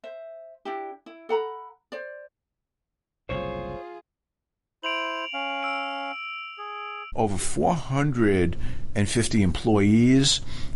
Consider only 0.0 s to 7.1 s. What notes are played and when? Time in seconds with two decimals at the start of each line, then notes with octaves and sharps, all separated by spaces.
0.04 C5 E5
0.65 D4 E4 G4
1.06 E4
1.29 A4 F#5 A#5 B5
1.92 C5 D5
3.29 F#1 C2 A2 F4 G#4 C5 C#5
4.83 E4 C5 D7 F7 F#7
5.34 C#4 F5
5.63 E6 D7
6.58 G#4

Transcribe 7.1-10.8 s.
over 450 employees.